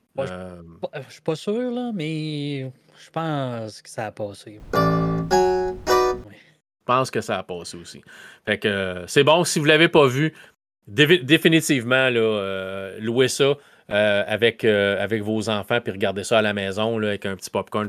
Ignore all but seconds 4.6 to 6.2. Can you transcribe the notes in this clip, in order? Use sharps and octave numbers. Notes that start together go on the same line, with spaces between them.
A1 D5
F#3 G#5
D#4 F#4 B4 D5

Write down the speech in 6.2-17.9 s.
Oui. Je pense que ça a passé aussi. Fait que euh, c'est bon, si vous l'avez pas vu, définitivement, là, euh, louez ça. avec, avec vos enfants, puis regardez ça à la maison là, avec un petit popcorn